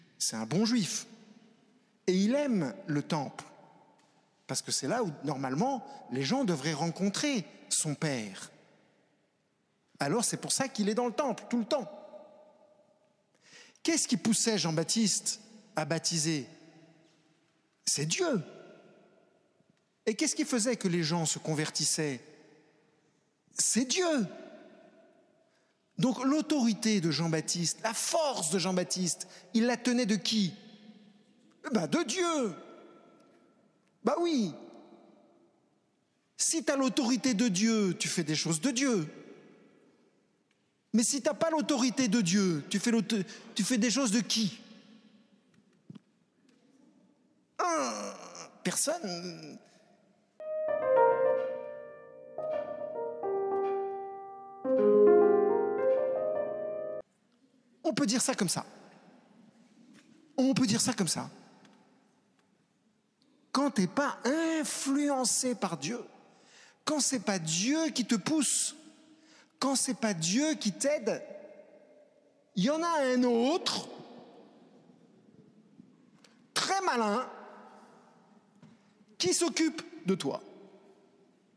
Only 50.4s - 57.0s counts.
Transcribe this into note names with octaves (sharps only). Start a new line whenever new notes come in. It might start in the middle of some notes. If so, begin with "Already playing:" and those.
Already playing: D#5
D5
C5
A#4
C5
D5
D#5
D5
D5
D5
A#4
G4
G4
C4
G#3
G#3
F4
G4
A#4
C5
D5
D#5
D5